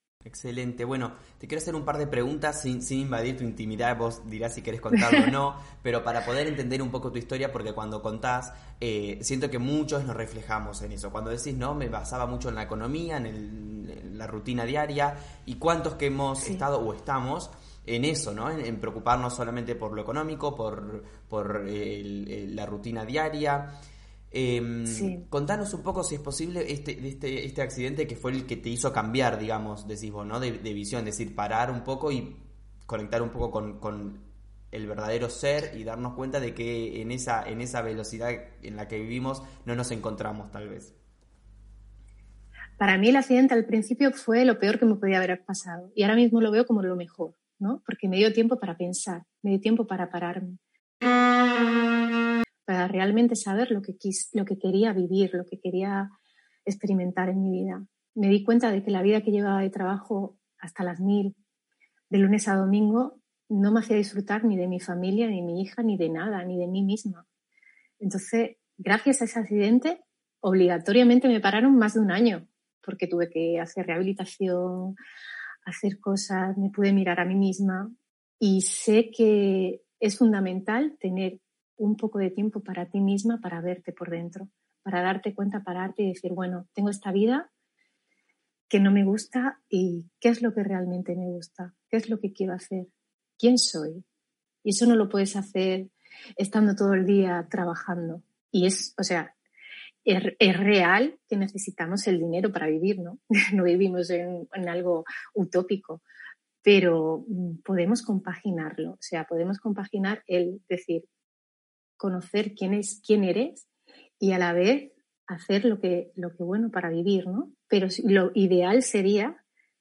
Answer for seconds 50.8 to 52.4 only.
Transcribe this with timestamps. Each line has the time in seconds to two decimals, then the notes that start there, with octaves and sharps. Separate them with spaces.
51.02 B3
51.56 A#3
52.10 A#3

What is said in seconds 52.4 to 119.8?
para realmente saber lo que, quis, lo que quería vivir, lo que quería experimentar en mi vida. Me di cuenta de que la vida que llevaba de trabajo hasta las mil, de lunes a domingo, no me hacía disfrutar ni de mi familia, ni de mi hija, ni de nada, ni de mí misma. Entonces, gracias a ese accidente, obligatoriamente me pararon más de un año, porque tuve que hacer rehabilitación, hacer cosas, me pude mirar a mí misma y sé que es fundamental tener un poco de tiempo para ti misma, para verte por dentro, para darte cuenta, pararte y decir, bueno, tengo esta vida que no me gusta y qué es lo que realmente me gusta, qué es lo que quiero hacer, quién soy. Y eso no lo puedes hacer estando todo el día trabajando. Y es, o sea, es, real que necesitamos el dinero para vivir, ¿no? no vivimos en, en algo utópico, pero mm, podemos compaginarlo. O sea, podemos compaginar el decir, conocer quién es, quién eres y a la vez hacer lo que, lo que bueno para vivir, ¿no? Pero lo ideal sería